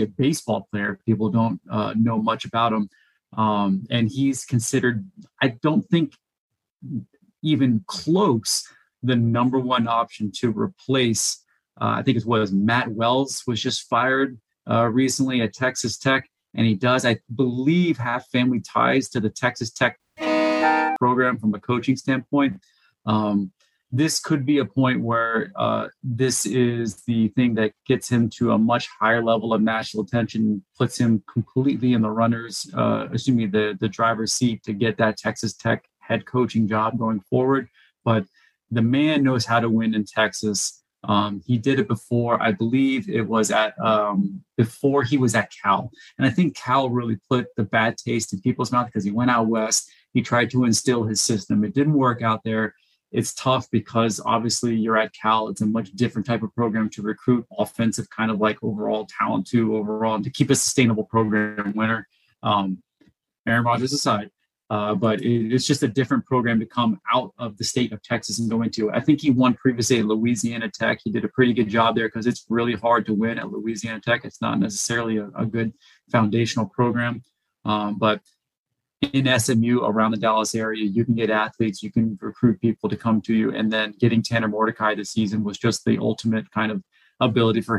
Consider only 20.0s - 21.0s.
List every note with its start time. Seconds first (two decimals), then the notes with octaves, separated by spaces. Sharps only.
20.21 G#3 B3 D#4
20.62 A#4 G5 A5